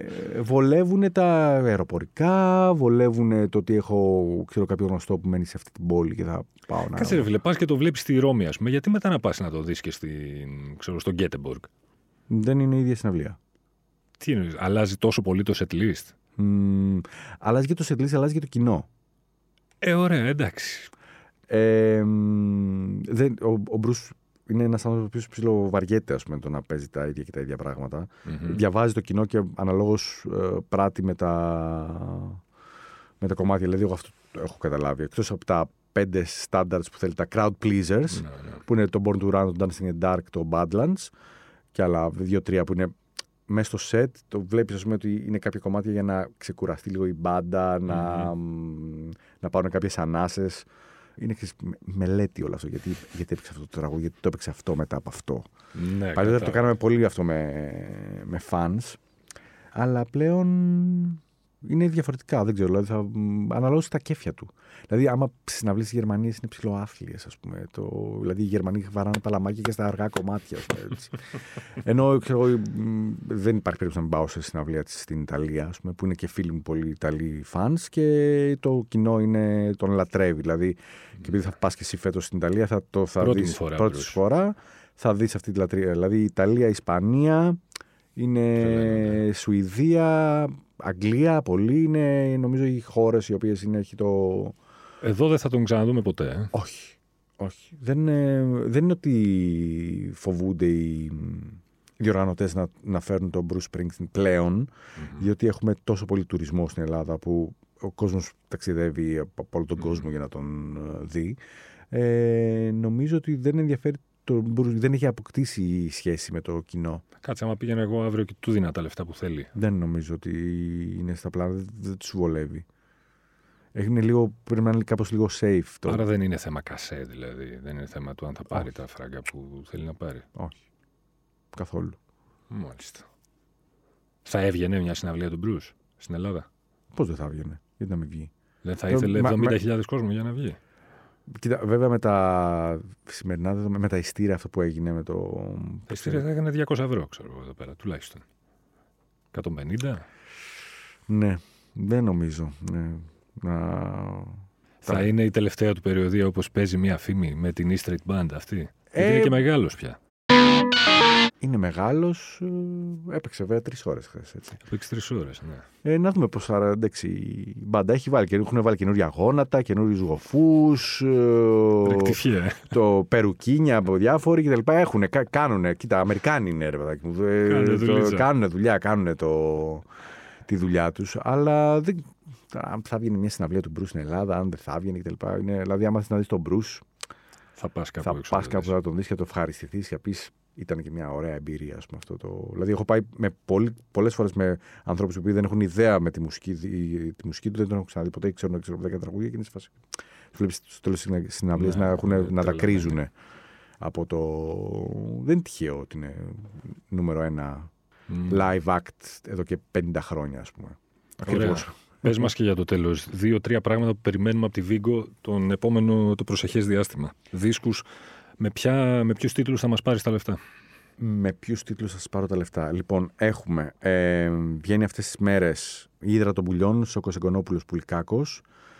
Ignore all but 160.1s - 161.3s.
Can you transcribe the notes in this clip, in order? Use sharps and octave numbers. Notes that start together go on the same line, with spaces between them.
D2 B3
A#3 F#5
F#3 D#4 G#4
D3 E3 A#3
D4 F4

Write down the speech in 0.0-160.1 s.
βολεύουν τα αεροπορικά, βολεύουν το ότι έχω ξέρω, κάποιο γνωστό που μένει σε αυτή την πόλη και θα πάω να. Κάτσε ρε φίλε, πας και το βλέπεις στη Ρώμη ας πούμε. Γιατί μετά να πας να το δεις και στην, ξέρω, στο Γκέτεμποργκ. Δεν είναι η ίδια συναυλία. Τι εννοείς, αλλάζει τόσο πολύ το set list; Μ, αλλάζει και το setlist, αλλάζει και το κοινό. Ε, ωραία, εντάξει. Ε, μ, δεν, ο, ο Μπρούς είναι ένας άνθρωπος που ψιλοβαριέται ας πούμε, το να παίζει τα ίδια και τα ίδια πράγματα. Μμμ. Διαβάζει το κοινό και αναλόγως πράττει με τα, με τα κομμάτια. Δηλαδή, εγώ αυτό το έχω καταλάβει. Εκτός από τα πέντε standards που θέλει, τα crowd pleasers, Ναι, ναι. που είναι το Born to Run, το Dancing in the Dark, το Badlands και άλλα δύο-τρία που είναι μέσα στο set. Το βλέπεις, ας πούμε, ότι είναι κάποια κομμάτια για να ξεκουραστεί λίγο η μπάντα, να, μ, να πάρουν κάποιες ανάσες. Είναι ξέρεις, με- μελέτη όλο αυτό. Γιατί, γιατί έπαιξε αυτό το τραγούδι, γιατί το έπαιξε αυτό μετά από αυτό. Ναι, Παλιότερα το κατάλαβα. κάναμε πολύ αυτό με, με fans. Αλλά πλέον είναι διαφορετικά. Δεν ξέρω. Δηλαδή θα αναλώσει τα κέφια του. Δηλαδή, άμα συναυλίε τη Γερμανία είναι ψηλοάθλιες, ας πούμε. Το, δηλαδή, οι Γερμανοί βαράνε τα λαμάκια και στα αργά κομμάτια. Ας πούμε, έτσι. Ενώ ξέρω, εγώ, μ, δεν υπάρχει περίπτωση να μην πάω σε συναυλία της στην Ιταλία, ας πούμε, που είναι και φίλοι μου πολύ Ιταλοί fans και το κοινό είναι, τον λατρεύει. Δηλαδή, και επειδή θα πας και εσύ φέτος στην Ιταλία, θα το θα Πρώτη δεις μου φορά, πρώτη Bruce. σου φορά, θα δεις αυτή τη λατρεία. Δηλαδή, Ιταλία, Ισπανία, είναι Τρελαίνονται. Σουηδία, Αγγλία, πολύ είναι νομίζω οι χώρες οι οποίες είναι έχει το. Εδώ δεν θα τον ξαναδούμε ποτέ. ε. Όχι. Όχι. Δεν, ε, δεν είναι ότι φοβούνται οι διοργανωτές να, να φέρουν τον Bruce Springsteen πλέον, διότι έχουμε τόσο πολύ τουρισμό στην Ελλάδα που ο κόσμος ταξιδεύει από όλο τον κόσμο για να τον ε, δει. Ε, νομίζω ότι δεν ενδιαφέρει τον Bruce, δεν έχει αποκτήσει η σχέση με το κοινό. Κάτσε, άμα πήγαινα εγώ αύριο και του δίνα τα λεφτά που θέλει. Δεν νομίζω ότι είναι στα πλάνα, δεν, δεν τους βολεύει. Είναι λίγο, πρέπει να είναι κάπως λίγο safe. Το... Άρα δεν είναι θέμα κασέ, δηλαδή. Δεν είναι θέμα του αν θα πάρει τα φράγκα που θέλει να πάρει. Όχι. Καθόλου. Μάλιστα. Θα έβγαινε μια συναυλία του Μπρούς στην Ελλάδα; Πώς δεν θα έβγαινε, γιατί να μην βγει; Δεν θα Ε, ήθελε μα- 70.000 κόσμο για να βγει; Κοίτα, βέβαια με τα σημερινά δεδομένα, με τα ειστήρια αυτό που έγινε με το. Τα ειστήρια θα έκανε 200 ευρώ, ξέρω εγώ εδώ πέρα, τουλάχιστον. 150. Ναι, δεν νομίζω. Ναι. Να... Θα Τα- είναι η τελευταία του περιοδία όπως παίζει μια φήμη με την E Street Band αυτή; Γιατί Ε, είναι και μεγάλος πια.